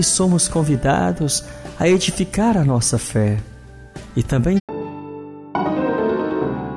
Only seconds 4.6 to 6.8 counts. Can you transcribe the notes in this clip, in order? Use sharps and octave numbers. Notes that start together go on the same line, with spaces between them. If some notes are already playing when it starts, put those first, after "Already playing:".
G2 D3 G3 A4 A5
F#2 D3 G3 F#4 F#5
D#4 D#5
C4 C5
A#3 A#4
A3 A4
F#4
D#4
F#4
D2 C3 G3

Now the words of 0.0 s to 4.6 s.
somos convidados a edificar a nossa fé e também